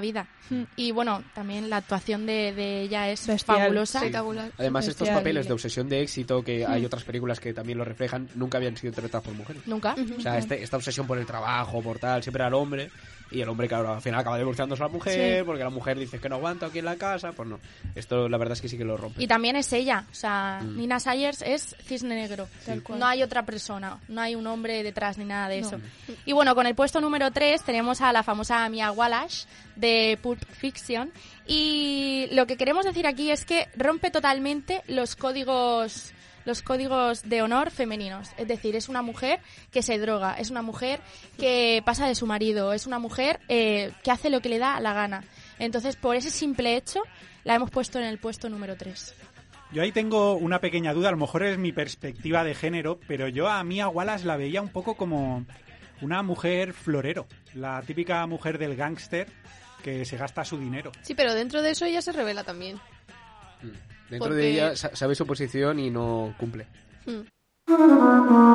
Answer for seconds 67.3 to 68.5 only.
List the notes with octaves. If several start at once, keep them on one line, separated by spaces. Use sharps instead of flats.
E4
D#4
C#4
B3
A#3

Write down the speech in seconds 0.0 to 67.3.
vida. Mm. Y bueno, también la actuación de, de ella es Bestial. fabulosa. Además, estos papeles de obsesión de éxito, que Hmm. hay otras películas que también lo reflejan, nunca habían sido interpretadas por mujeres. Nunca. O sea, este- esta obsesión por el trabajo, por tal, siempre era el hombre. Y el hombre, claro, al final acaba divorciándose a la mujer, Sí. porque la mujer dice que no aguanta aquí en la casa. Pues no. Esto, la verdad es que sí que lo rompe. Y también es ella, o sea, Mm. Nina Sayers es cisne negro. No hay otra persona, no hay un hombre detrás ni nada de eso. Y bueno, con el puesto número 3 tenemos a la famosa Mia Wallace de Pulp Fiction. Y lo que queremos decir aquí es que rompe totalmente los códigos los códigos de honor femeninos. Es decir, es una mujer que se droga, es una mujer que pasa de su marido, es una mujer eh, que hace lo que le da la gana. Entonces, por ese simple hecho, la hemos puesto en el puesto número 3. Yo ahí tengo una pequeña duda, a lo mejor es mi perspectiva de género, pero yo a Mia Wallace la veía un poco como una mujer florero, la típica mujer del gángster que se gasta su dinero. Sí, pero dentro de eso ella se revela también. Dentro porque- de ella sa- sabe su posición y no cumple Hmm.